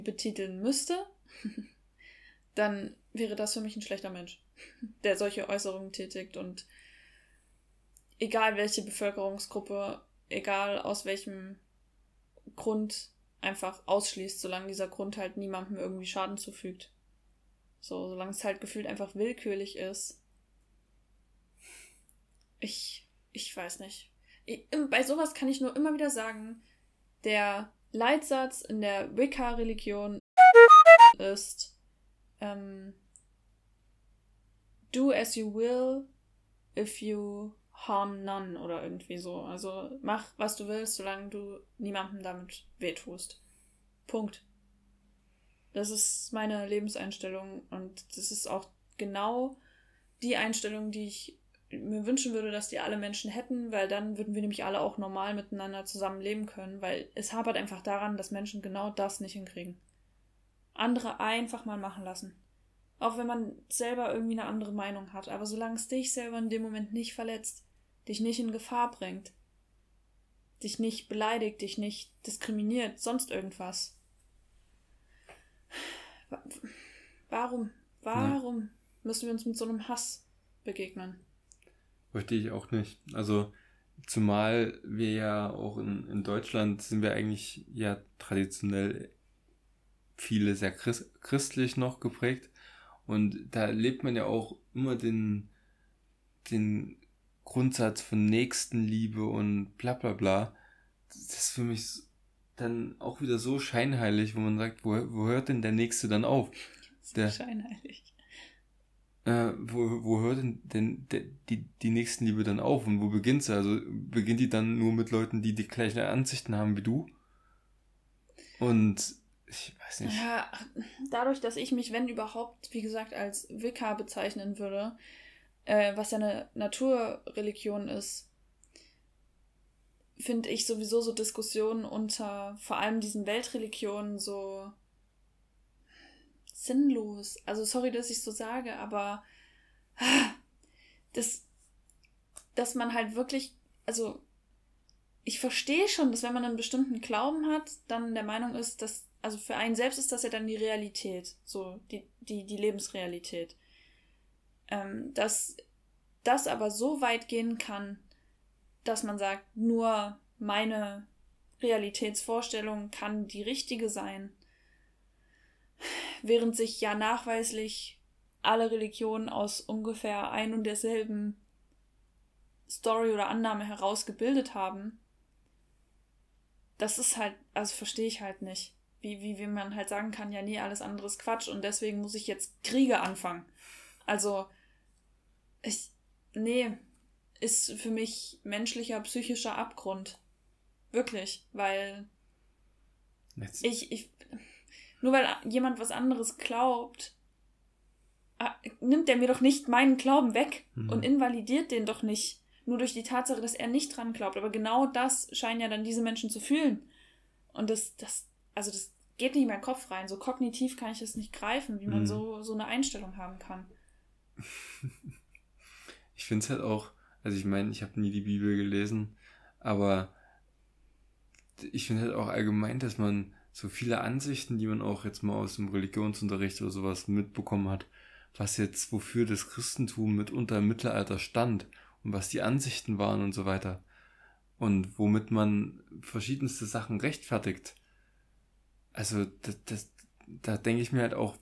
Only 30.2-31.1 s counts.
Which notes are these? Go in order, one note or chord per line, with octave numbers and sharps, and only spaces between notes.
F#5
A#4
D#6
E5
A#5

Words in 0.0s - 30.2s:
betiteln müsste, dann wäre das für mich ein schlechter Mensch, der solche Äußerungen tätigt und egal welche Bevölkerungsgruppe, egal aus welchem Grund einfach ausschließt, solange dieser Grund halt niemandem irgendwie Schaden zufügt. So, solange es halt gefühlt einfach willkürlich ist ich, ich weiß nicht. Ich, bei sowas kann ich nur immer wieder sagen, der Leitsatz in der Wicca-Religion